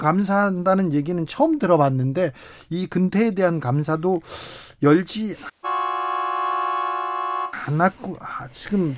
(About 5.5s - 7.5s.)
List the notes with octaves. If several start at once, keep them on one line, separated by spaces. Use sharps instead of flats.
F4 F#4 D5 G#5 C#6 E6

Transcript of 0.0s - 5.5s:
감사한다는 얘기는 처음 들어봤는데 이 근태에 대한 감사도 열지